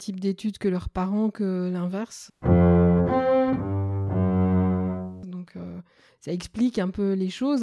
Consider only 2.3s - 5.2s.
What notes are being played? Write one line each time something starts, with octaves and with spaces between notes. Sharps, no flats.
F2
C4
G2
F#2